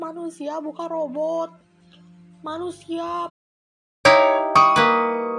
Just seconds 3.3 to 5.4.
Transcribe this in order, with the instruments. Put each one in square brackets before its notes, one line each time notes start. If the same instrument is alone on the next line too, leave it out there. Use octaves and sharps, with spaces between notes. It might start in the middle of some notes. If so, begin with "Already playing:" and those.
[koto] D#4 E4 G4 [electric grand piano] C#5
[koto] G3 [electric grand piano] C#6 D#6
[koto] A#3 B4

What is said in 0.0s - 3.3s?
manusia bukan robot. Manusia